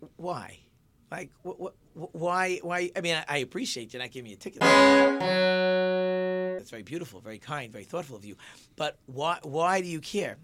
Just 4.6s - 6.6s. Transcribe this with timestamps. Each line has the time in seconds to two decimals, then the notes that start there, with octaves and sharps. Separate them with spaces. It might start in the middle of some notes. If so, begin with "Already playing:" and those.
4.61 G#3 B3 C#4
5.20 F#3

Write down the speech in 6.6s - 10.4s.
That's very beautiful, very kind, very thoughtful of you. But why? Why do you care?